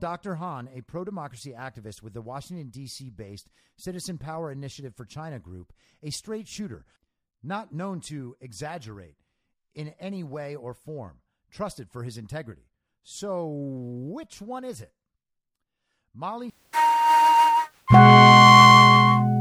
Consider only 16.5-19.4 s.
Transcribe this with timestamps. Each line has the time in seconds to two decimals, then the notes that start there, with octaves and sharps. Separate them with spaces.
16.75 A#5
17.90 B2 G#3 F#5 C6 C#6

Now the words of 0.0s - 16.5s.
Dr. Han, a pro democracy activist with the Washington, D.C. based Citizen Power Initiative for China group, a straight shooter, not known to exaggerate in any way or form, trusted for his integrity. So, which one is it? Molly